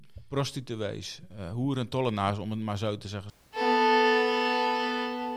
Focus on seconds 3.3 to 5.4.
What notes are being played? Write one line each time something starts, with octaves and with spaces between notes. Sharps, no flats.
B3 A4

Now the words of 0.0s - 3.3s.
prostituees, eh hoeren en tollenaars, om het maar zo te zeggen.